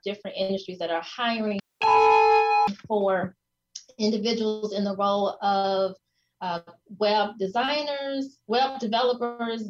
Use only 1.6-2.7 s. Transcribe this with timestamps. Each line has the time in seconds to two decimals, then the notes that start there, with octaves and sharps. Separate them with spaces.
1.83 A4 G#5 A5 B5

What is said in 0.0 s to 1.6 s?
different industries that are hiring